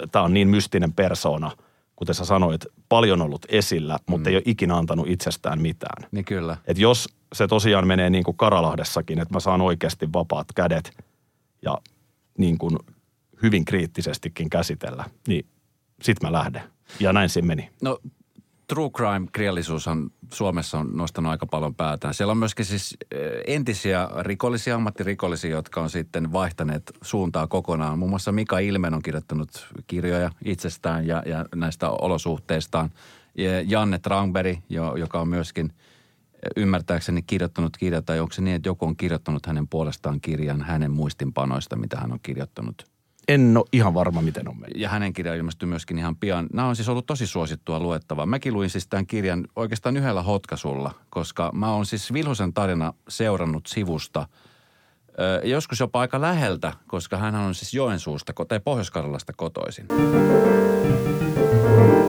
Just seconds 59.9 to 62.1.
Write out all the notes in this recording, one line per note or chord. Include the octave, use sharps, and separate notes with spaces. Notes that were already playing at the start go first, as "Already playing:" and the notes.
Already playing: A#3 D4
D3
D3 G3 A#3
A3 C4
G3 A#3
D3
C3
D3
D#3
D3 A3 C4
A#2
A#3
A2 A3 C4
G3 A#3
D#3 G3